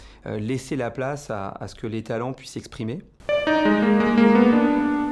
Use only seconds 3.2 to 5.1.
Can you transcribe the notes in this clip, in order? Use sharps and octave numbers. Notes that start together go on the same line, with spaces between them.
D5
D#4
G#3
A#3
G#3
A#3
B3
D4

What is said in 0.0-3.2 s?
laisser la place à ce que les talents puissent s'exprimer.